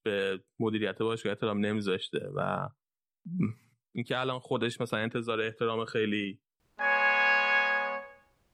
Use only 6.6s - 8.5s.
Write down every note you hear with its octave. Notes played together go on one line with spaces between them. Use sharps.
G#3 B3 C#5 G#5